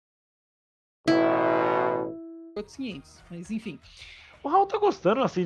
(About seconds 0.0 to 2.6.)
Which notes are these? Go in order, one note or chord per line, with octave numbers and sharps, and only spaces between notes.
A1 B2 E4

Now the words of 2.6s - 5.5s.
outros 500. Mas enfim. O Raul tá gostando, assim,